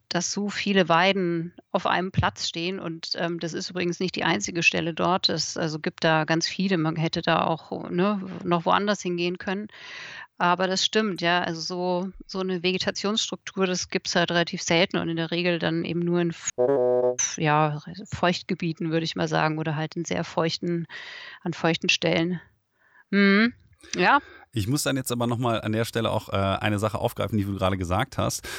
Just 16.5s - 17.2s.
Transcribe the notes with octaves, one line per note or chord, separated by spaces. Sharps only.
B2
C#3
B2
B2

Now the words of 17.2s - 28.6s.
ja, Feuchtgebieten, würde ich mal sagen, oder halt in sehr feuchten, an feuchten Stellen. Mhm. Ja, ich muss dann jetzt aber nochmal an der Stelle auch äh, eine Sache aufgreifen, die du gerade gesagt hast.